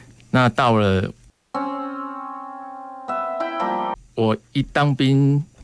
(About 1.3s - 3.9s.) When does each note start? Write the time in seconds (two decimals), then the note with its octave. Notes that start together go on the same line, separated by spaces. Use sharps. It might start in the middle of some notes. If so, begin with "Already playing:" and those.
1.54 C4 C#4
3.08 B3 E5
3.40 E4 G5 B5
3.60 F3 G3 A#3